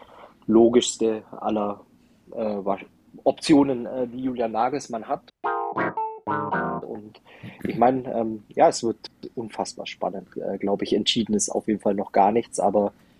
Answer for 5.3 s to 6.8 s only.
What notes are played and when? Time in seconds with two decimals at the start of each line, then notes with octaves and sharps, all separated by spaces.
5.44 F4 G#4 A#4 G5
5.76 A2 C#3 F3 D#4 E4 F#4
5.97 A4
6.27 G#2 D3
6.52 E2 F3 G3 F4 A#4 F#5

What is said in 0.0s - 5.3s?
logischste aller Optionen, äh, die Julian Nagelsmann hat.